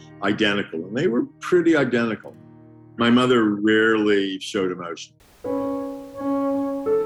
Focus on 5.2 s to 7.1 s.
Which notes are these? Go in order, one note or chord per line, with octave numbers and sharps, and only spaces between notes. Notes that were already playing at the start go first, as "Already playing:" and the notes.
C#4 B4
C#4
A4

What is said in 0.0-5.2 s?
identical. And they were pretty identical. My mother rarely showed emotion.